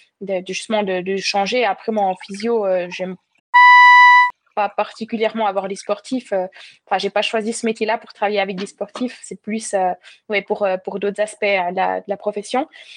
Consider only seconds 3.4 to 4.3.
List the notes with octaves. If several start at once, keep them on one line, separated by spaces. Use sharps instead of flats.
B5